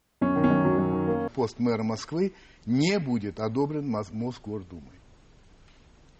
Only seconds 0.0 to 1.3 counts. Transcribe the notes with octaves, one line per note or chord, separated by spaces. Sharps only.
F#2 C#4
D#3
C#4
F#2
F#3
F#2
D#3
A#3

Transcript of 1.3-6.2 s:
пост мэра Москвы, не будет одобрен Мосгордумой?